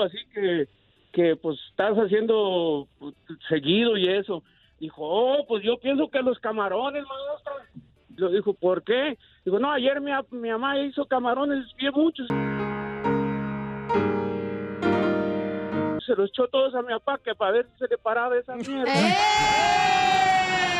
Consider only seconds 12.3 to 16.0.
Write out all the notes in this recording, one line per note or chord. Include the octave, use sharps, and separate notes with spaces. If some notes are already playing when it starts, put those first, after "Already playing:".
Already playing: C#2 C#3 G#3 A#4
G#4
C#2 C#3 G#3 A#4
A#4
G#2 G3 A#3 G#4
G#2 G3 A#3 F4
D#4
F4
G#2 D#3 A#3 D#4